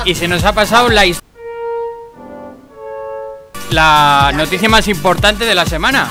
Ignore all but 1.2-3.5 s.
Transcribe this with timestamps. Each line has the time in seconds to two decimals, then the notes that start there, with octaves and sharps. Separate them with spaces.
1.36 A#4
2.13 E2 G2 B2 C4 D4
2.70 A4 C#5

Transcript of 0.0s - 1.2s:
y se nos ha pasado la,